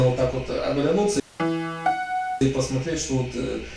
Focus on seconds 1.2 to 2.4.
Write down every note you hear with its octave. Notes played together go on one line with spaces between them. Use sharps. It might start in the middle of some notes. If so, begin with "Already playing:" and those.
E3
F#5